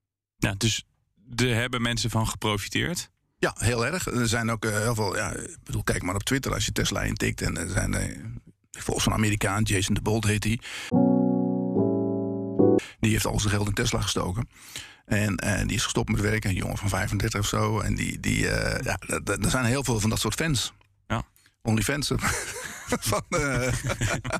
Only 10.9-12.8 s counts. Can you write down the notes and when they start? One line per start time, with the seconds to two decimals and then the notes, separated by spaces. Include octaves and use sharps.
10.91 B2 F#3 C#4
11.75 A2 G3 C#4 E4
12.59 A2 G3 D4 F#4 B4